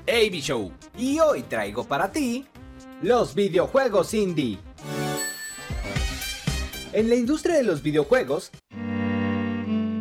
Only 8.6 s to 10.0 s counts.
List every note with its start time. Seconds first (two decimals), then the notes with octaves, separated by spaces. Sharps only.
8.76 G2 A#3
9.67 A3